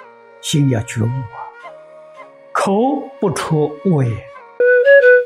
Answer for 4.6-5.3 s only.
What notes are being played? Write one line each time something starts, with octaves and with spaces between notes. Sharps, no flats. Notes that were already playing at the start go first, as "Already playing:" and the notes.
Already playing: B4
C#5
B4